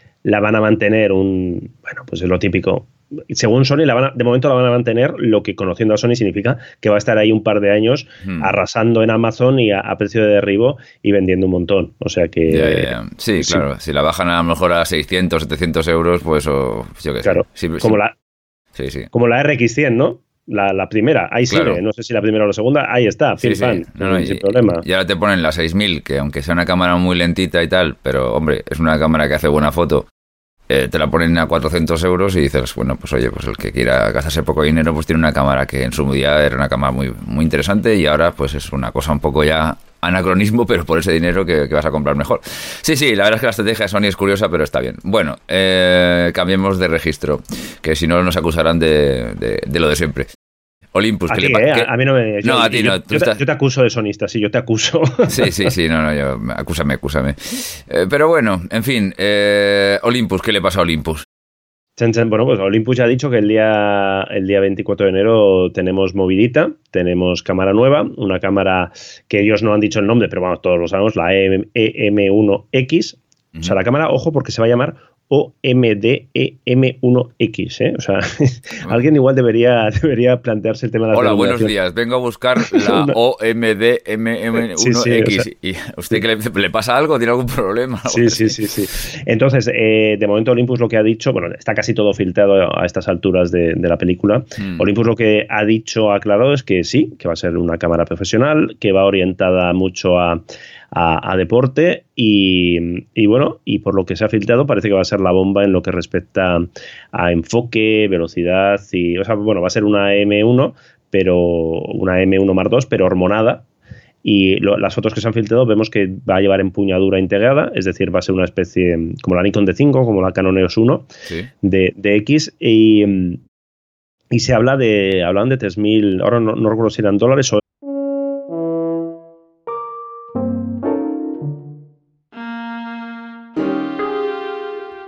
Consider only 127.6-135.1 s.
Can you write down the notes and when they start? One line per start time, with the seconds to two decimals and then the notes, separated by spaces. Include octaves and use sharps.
127.83 C#4
128.50 E3
129.67 A#4 D6
130.35 G2 A#3 C4
130.83 C#4 D#4 F4 A4 A#4
131.41 D3
132.34 A#3
133.56 D#3 G3 C#4 F4 G4
133.99 G#4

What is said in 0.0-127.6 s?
la van a mantener un, bueno, pues es lo típico, según Sony, la van de momento la van a mantener, lo que conociendo a Sony significa que va a estar ahí un par de años hmm. arrasando en Amazon y a, precio de derribo y vendiendo un montón. O sea que. Sí, claro. Si la bajan a lo mejor a 600, 700 euros, pues yo qué sé. como, La, como la RX100, ¿no? La, primera, ahí sigue, no sé si la primera o la segunda, ahí está, fin fan, sin problema. Y ahora te ponen la 6000, que aunque sea una cámara muy lentita y tal, pero hombre, es una cámara que hace buena foto eh, te la ponen a 400 euros y dices, bueno, pues oye, pues el que quiera gastarse poco dinero, pues tiene una cámara que en su día era una cámara muy, muy interesante y ahora pues es una cosa un poco ya anacronismo, pero por ese dinero que, vas a comprar mejor. Sí, sí, la verdad es que la estrategia de Sony es curiosa, pero está bien. Bueno, eh, cambiemos de registro, que si no nos acusarán de, de lo de siempre. Olympus. A, que le, eh, a mí no me. no, a ti no. Yo, te, acuso de sonista, sí, yo te acuso. Sí, sí, sí, no, no, yo, acúsame, acúsame. Eh, pero bueno, en fin, eh, Olympus, ¿qué le pasa a Olympus? Bueno, pues Olympus ya ha dicho que el día, el día 24 de enero tenemos movidita, tenemos cámara nueva, una cámara que ellos no han dicho el nombre, pero vamos, todos lo sabemos, la EM1X. O sea, la cámara, ojo, porque se va a llamar OMDEM1X. ¿eh? O sea, alguien igual debería, debería plantearse el tema de la Hola, buenos días. Vengo a buscar la OMDEM1X. ¿Y usted que le, pasa algo? ¿Tiene algún problema? Sí, sí, sí, sí. Entonces, eh, de momento Olympus lo que ha dicho, bueno, está casi todo filtrado a estas alturas de, la película. Hmm. Olympus lo que ha dicho, aclarado, es que sí, que va a ser una cámara profesional, que va orientada mucho a a, deporte y, bueno, y por lo que se ha filtrado parece que va a ser la bomba en lo que respecta a enfoque, velocidad y, o sea, bueno, va a ser una M1, pero una M1 más 2, pero hormonada, y las fotos que se han filtrado vemos que va a llevar empuñadura integrada, es decir, va a ser una especie como la Nikon D5, como la Canon EOS 1 de, de, X, y, y se habla de, hablan de 3.000, ahora no, no, recuerdo si eran dólares o